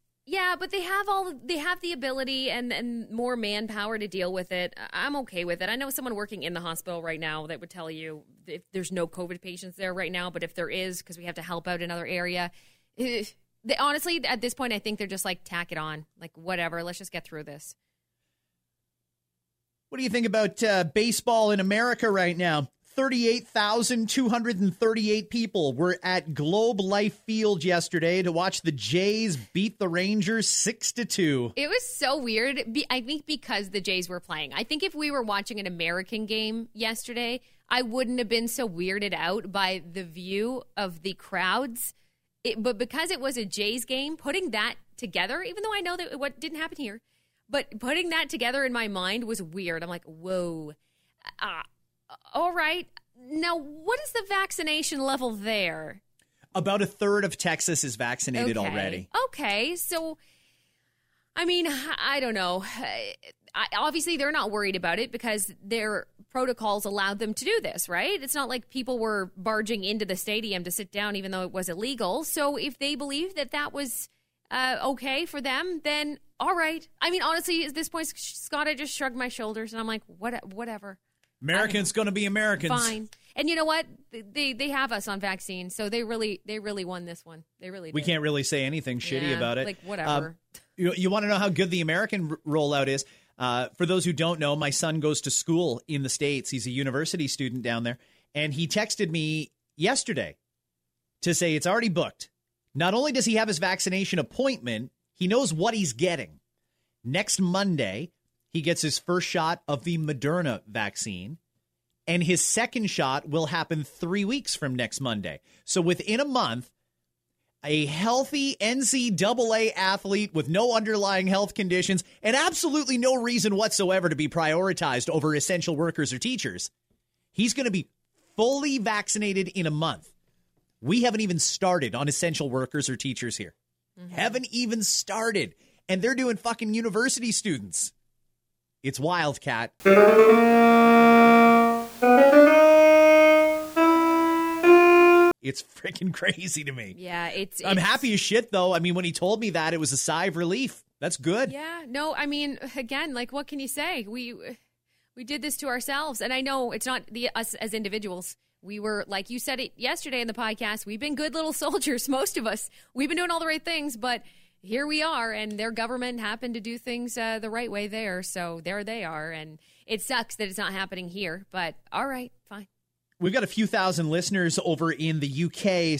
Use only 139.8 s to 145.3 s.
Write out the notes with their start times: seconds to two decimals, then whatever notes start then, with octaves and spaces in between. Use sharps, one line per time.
139.86 G3
139.96 G#3
140.07 A3
140.18 A3
140.29 A#3
142.02 B3
142.17 C#4
142.32 D4
142.46 D#4
143.77 E4
144.64 F4